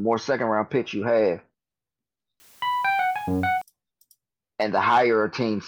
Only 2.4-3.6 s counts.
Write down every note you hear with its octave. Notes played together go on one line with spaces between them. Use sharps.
B5
G5
F#5
G#5
F#2
F#5